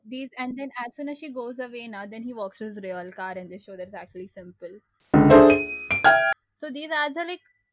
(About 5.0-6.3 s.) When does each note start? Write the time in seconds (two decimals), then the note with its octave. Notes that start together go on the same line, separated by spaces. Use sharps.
5.14 C#2 D3
5.30 D4 G#4 A4 C5 E5
5.50 D#7
5.91 D7
6.04 E5 G5 F6 G#6